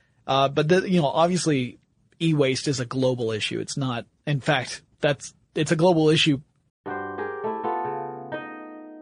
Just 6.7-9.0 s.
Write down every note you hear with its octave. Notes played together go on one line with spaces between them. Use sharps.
G2 F#4 G4 C5
G4 G#4 A#4
A3 E4
B3 F4 A4
C#3
D#4 D#5